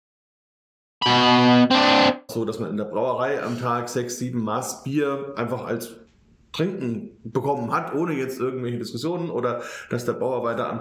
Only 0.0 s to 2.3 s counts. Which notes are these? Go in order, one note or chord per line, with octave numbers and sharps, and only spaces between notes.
B2 B5
C4 D4